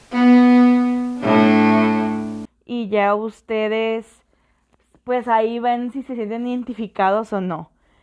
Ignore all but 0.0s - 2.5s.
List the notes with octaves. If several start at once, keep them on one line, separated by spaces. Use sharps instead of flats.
B3
A2 D4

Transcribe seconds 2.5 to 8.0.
y ya ustedes pues ahí ven si se sienten identificados o no.